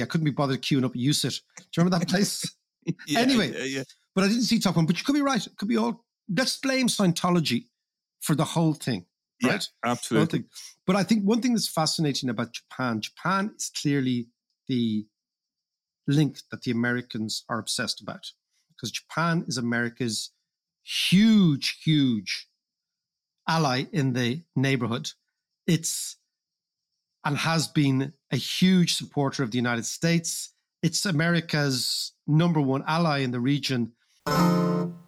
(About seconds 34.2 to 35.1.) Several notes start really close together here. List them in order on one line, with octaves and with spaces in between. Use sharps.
D3 C4 F3 D#4